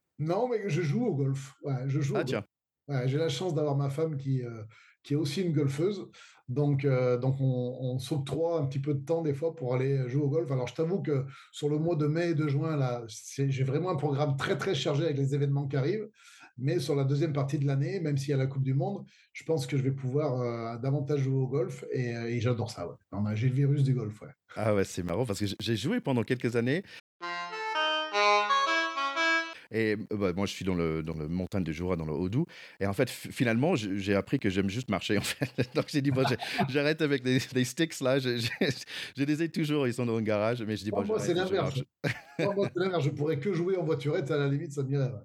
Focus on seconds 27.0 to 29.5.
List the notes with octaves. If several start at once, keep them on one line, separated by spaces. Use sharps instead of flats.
F3
A4
D#4
G#3
C#5
E4
C#4
E4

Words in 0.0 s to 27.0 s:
Non, mais je joue au golf. je joue ah tiens. J'ai la chance d'avoir ma femme qui, qui est aussi une golfeuse. Donc, euh, donc on, s'octroie un petit peu de temps des fois pour aller jouer au golf. Alors, je t'avoue que sur le mois de mai et de juin, là, j'ai vraiment un programme très, très chargé avec les événements qui arrivent. Mais sur la deuxième partie de l'année, même s'il y a la Coupe du Monde, je pense que je vais pouvoir euh, davantage jouer au golf et, euh, j'adore ça. Ouais. J'ai le virus du golf. Ouais. Ah ouais, c'est marrant parce que j'ai joué pendant quelques années